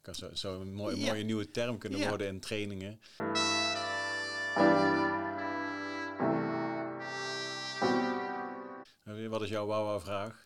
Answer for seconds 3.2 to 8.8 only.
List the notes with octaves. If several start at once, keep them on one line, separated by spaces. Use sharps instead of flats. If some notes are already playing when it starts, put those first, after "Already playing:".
Already playing: G2 E3 A3
E5
D5
G2 E3 G3 D4
E4
C2 C3 E3 A3 F#4
G4
B2 G3 C4 F#4